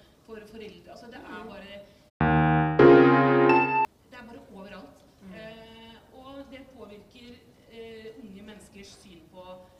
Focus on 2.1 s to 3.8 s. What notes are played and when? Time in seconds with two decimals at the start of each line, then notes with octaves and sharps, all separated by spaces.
2.20 D#2
2.79 C#3 C4 F4 G#4 A#4
3.49 A5 E7